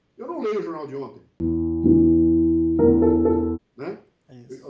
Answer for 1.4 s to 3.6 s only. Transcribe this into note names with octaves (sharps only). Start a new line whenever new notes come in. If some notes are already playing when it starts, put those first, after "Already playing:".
Already playing: E2 E3
E2 E3
E2 E3 A#4
A4
A4